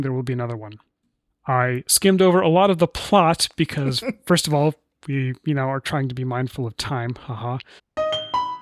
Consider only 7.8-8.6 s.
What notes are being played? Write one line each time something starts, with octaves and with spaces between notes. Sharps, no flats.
D#5
G7
B5